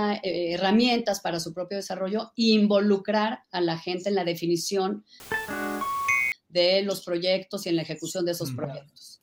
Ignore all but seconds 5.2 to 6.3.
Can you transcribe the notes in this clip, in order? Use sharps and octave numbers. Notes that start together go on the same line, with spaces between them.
A4 A5
G#3 D4 F#4
C#6
C7 C#7 D#7